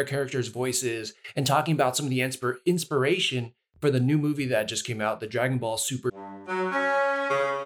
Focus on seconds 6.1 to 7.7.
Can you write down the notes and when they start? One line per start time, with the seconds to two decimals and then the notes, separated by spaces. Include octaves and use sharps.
6.12 G2
6.48 F#3
6.72 C#4
7.30 C#3